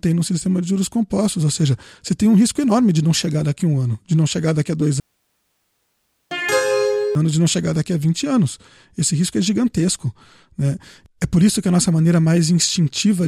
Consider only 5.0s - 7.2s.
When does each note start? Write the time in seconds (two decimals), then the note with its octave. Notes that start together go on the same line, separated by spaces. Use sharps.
6.31 F4
6.49 G#4 C5 G#5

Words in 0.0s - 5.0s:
tem no sistema de juros compostos. Ou seja, você tem um risco enorme de não chegar daqui a um ano, de não chegar daqui a dois